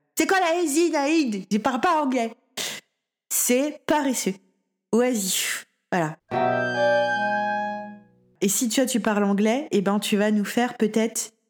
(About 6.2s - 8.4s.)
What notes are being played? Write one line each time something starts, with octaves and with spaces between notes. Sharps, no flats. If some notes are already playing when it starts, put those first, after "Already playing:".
B2 F#3 D#4 G4 E5 G6
D5 G#5
G#3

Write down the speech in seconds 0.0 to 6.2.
C'est quoi la lazy, Naïd? Je parle pas anglais. C'est paresseux, oisif. Voilà.